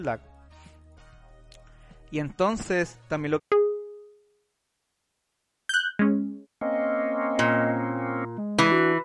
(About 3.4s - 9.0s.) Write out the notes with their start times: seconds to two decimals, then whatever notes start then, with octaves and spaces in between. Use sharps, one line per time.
3.52 G#4
5.69 F#6 G6
5.99 G#3 C#4
6.61 A#3 C4 C#4 D#5
7.39 A#2
8.38 G#3
8.58 E3 G#4 D#5
8.72 D4 F#4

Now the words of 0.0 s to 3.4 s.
lag. Y entonces también lo